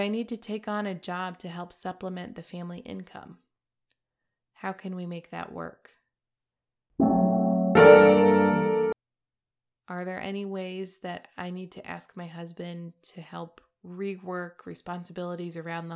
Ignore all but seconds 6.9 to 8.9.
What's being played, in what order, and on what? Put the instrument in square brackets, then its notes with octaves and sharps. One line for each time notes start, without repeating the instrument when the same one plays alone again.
[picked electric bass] F#3 A3 C4
[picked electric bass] G2 E3 A#3 [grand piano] A4 A#4 D5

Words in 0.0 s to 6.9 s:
I need to take on a job to help supplement the family income? How can we make that work?